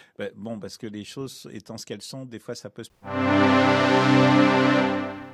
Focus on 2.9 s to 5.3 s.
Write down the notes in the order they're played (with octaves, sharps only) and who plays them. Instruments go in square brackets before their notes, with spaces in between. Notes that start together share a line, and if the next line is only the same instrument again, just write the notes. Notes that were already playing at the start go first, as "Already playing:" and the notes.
[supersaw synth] G2 C3 C4 D4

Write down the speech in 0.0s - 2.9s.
ben, bon parce que les choses étant ce qu'elles sont, des fois ça peut se